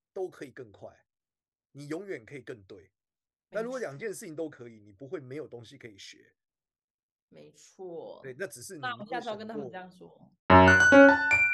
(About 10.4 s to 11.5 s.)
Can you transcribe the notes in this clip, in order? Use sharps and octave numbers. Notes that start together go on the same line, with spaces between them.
F#2
F#6
F#6
C#4
A5
D7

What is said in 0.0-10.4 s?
都可以更快，你永远可以更对。那如果两件事情都可以，你不会没有东西可以学。没错，对，那只是你那我下次要跟他们这样说。